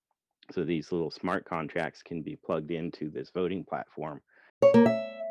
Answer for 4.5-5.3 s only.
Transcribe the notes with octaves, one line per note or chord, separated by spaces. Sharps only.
C#5
A#3
E5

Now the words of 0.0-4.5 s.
So these little smart contracts can be plugged into this voting platform